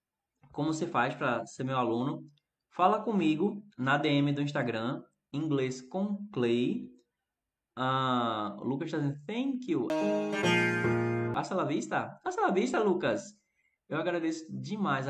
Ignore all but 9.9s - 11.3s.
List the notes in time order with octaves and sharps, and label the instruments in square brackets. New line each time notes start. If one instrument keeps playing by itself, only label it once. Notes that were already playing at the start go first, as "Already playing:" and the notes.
Already playing: [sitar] D#3 [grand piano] D#4
[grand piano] G#3
[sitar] G3
[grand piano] A#2 [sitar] F3
[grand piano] A#2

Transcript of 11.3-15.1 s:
Hasta la vista. Hasta la vista, Lucas. Eu agradeço demais